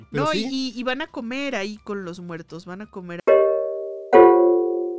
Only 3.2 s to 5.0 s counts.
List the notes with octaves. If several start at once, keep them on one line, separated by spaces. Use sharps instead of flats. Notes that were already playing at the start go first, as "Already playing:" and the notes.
G4 A#4 C#5 D#5
F4 G4 A4 C5 C#5 F#5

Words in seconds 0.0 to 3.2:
Pero no, sí, y, y van a comer ahí con los muertos, van a comer